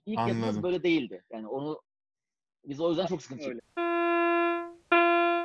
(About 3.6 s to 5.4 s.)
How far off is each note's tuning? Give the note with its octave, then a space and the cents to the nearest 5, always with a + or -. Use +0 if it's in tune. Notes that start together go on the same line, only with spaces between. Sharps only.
F4 -35
F4 -30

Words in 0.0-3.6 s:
İlk yapımız Anladım. böyle değildi. Yani onu biz o yüzden çok sıkıntı çektik.